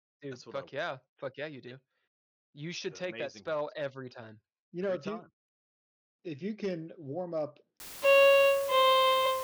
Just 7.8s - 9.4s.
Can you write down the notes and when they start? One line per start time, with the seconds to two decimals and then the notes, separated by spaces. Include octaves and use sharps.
8.03 C#5
8.70 C5